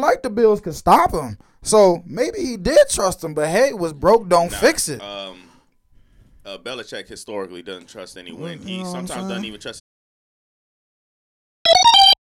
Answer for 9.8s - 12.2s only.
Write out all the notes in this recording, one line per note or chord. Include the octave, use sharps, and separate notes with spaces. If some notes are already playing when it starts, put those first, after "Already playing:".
E5
F#5
A#5
G5